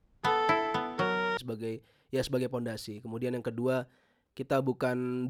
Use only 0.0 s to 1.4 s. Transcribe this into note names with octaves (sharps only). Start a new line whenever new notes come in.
B3 A4
E4
B3
F#3 A#4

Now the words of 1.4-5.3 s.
sebagai ya sebagai pondasi. Kemudian yang kedua kita bukan